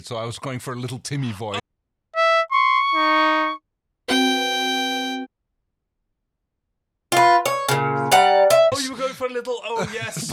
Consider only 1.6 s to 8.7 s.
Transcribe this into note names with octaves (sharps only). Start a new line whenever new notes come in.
E5
C6 C#6
D#4
C4 F#4 B4 G5
F4 B4
C#5
A#2 C#3
G3 D5 F#5 A#5
E5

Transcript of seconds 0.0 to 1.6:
So I was going for a little Timmy voice.